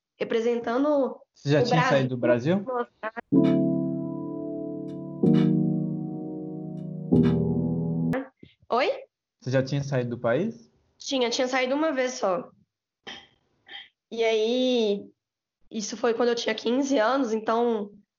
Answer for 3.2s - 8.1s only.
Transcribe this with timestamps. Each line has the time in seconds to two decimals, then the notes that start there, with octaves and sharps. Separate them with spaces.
3.32 D3 F#3 A3 C4 E4
5.23 D#3 F#3 A#3
7.11 E2 B2 G3 A#3